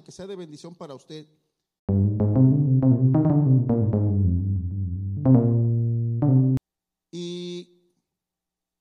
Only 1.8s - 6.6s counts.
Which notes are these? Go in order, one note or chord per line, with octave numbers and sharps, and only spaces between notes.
G2
G#2
G#2
C3
D3
C3
C3
A#2
C3
D#3
D#3
D3
C3
A#2
A#2
G#2
G#2
G2
F2
G2
F2
G2
F2
G2
D3
C3
A#2
D3
C3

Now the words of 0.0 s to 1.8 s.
que sea de bendición para usted.